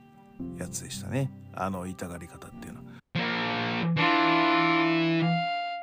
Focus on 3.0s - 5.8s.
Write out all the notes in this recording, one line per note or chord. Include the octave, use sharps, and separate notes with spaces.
F3 A#3
E3 D4 F4
F5